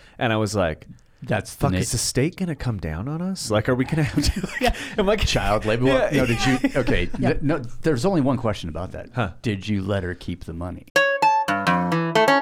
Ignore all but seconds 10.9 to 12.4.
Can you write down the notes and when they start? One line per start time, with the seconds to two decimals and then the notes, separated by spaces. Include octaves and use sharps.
10.96 C#5
11.22 A5
11.48 G2
11.67 F2
11.92 E3
12.15 A3
12.28 C#4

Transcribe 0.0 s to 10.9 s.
And I was like, That's fuck, the is the state gonna come down on us? Like, are we gonna have to? Like, I'm like child labor. Yeah. No, did you? Okay. Yeah. no, there's only one question about that. Huh. Did you let her keep the money?